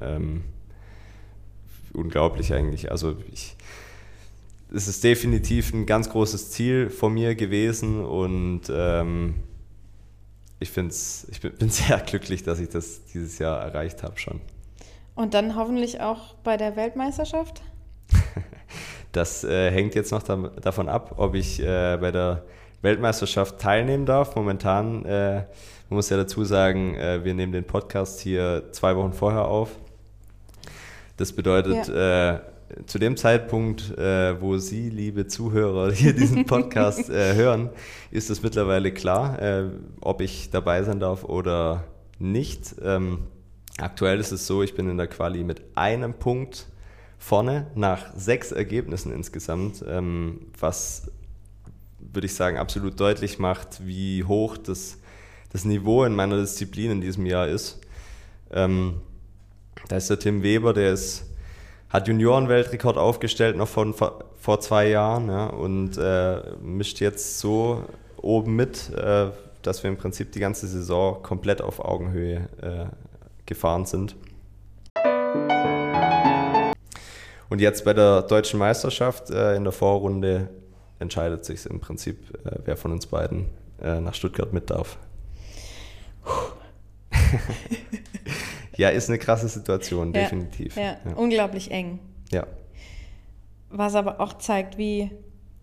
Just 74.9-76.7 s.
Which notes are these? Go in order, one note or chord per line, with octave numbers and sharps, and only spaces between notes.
E5
B3 D5
D3
F#5
D2
E2 G#5
F#5
G#5
C#3 A5
A3 A5